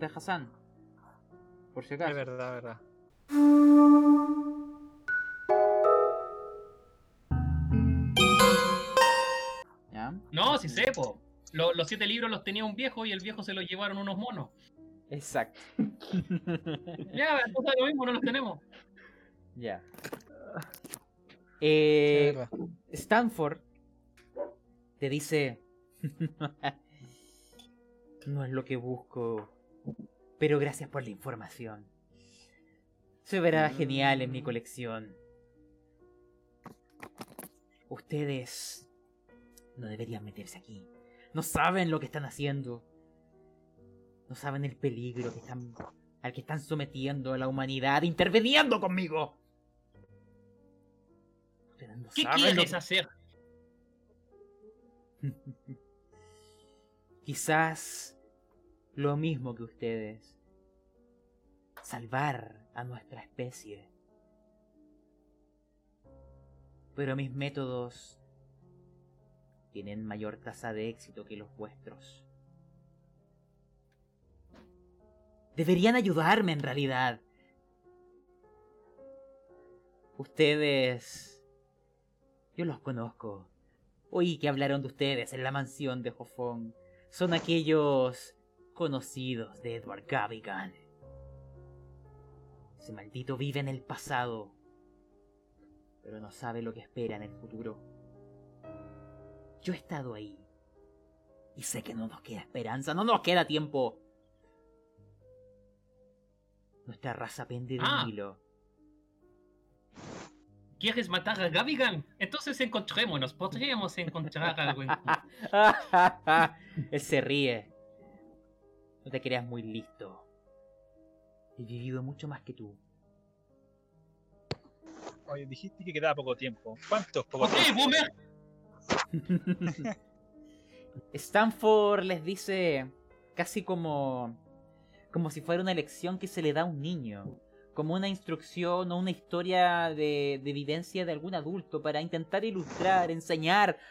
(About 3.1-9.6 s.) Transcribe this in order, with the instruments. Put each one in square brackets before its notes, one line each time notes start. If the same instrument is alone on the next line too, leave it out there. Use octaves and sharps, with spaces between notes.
[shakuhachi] D4
[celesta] F#6
F#4 G#4 D#5 F#5 G#5
G#4 A#4 B4 E5 D#6 E6
[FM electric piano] D#2 C3
E2 C3 A3
[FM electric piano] F#4 B4 [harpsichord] G5 D#6
[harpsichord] B4 C5 [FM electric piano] C#6 F6 G#6
[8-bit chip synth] C5 A#5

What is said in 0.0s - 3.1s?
de Hassan. Por si Es acaso. verdad, verdad.